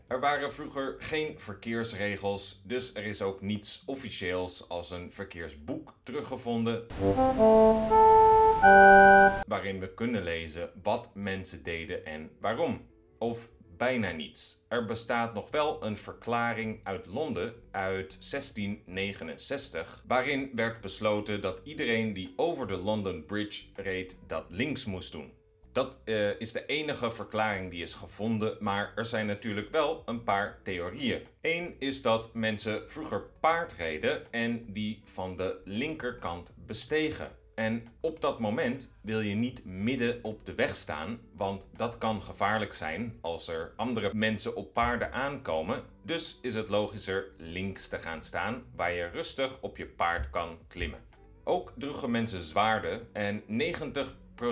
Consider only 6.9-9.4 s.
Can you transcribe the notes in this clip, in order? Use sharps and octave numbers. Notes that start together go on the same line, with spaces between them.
G2
C4
A3
A4
G3 G5 F#6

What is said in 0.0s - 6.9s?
Er waren vroeger geen verkeersregels, dus er is ook niets officieels als een verkeersboek teruggevonden